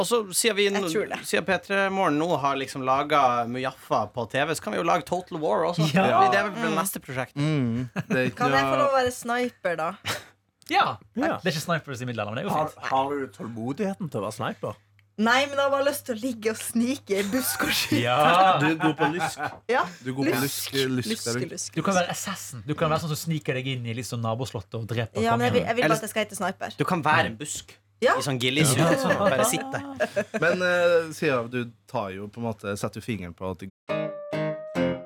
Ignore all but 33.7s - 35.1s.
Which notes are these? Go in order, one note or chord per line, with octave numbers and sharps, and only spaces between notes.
D#3 G#3 D#4 D5
D#3 G#3 D#4 D#5
F2 C3 F3 C4